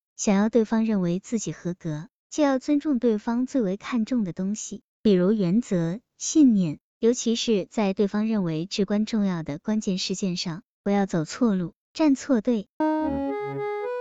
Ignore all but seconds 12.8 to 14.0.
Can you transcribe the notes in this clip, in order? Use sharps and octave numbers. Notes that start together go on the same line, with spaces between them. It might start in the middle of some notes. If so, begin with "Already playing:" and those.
Already playing: D#4
D#2 C#4
G#4
C#3
G#4
B4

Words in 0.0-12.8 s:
想要对方认为自己合格，就要尊重对方最为看重的东西，比如原则、信念，尤其是在对方认为至关重要的关键事件上，不要走错路、站错队。